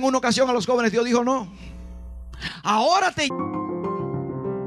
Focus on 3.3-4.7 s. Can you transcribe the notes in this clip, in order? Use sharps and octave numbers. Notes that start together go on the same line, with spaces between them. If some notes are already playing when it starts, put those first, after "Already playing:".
Already playing: F3 C4 C6
G#2 C#6
G#2 C6
F3
G3 C6
C#2
C#2
C3
G3